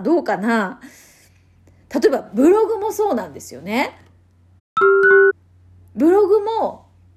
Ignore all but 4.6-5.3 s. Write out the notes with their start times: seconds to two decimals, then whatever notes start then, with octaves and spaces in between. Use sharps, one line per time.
4.77 E6
4.81 G4 F6
5.03 F#6
5.11 G4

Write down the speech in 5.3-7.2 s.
ブログも